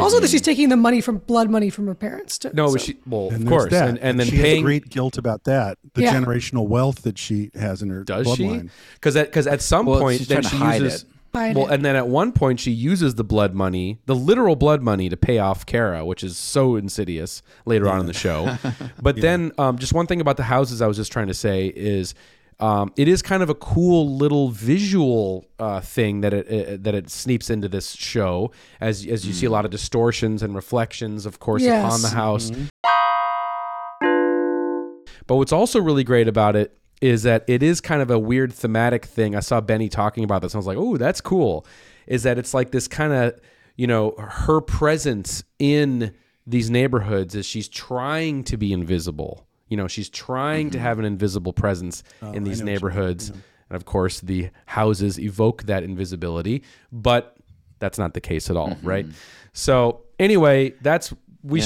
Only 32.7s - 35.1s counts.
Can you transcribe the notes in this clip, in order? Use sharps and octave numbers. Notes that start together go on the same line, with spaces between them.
F5 A#5 B5 C#6 D#6 G6
D4 F4 B4